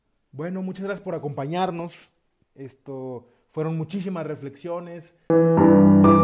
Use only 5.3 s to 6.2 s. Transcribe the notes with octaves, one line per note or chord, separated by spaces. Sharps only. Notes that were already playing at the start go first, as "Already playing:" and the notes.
Already playing: E3
G2 E3
E3 D6